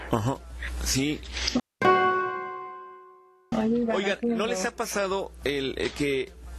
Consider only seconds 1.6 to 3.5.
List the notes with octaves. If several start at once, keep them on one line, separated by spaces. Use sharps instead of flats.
F#4 C5